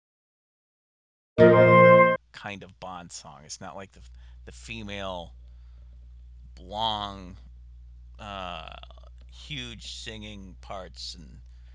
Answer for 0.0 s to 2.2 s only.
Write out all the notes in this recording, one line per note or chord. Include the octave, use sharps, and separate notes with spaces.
A#2 F3 A#4 D#5
C5 C6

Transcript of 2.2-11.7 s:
kind of Bond song. It's not like the the female long, uh, huge singing parts, and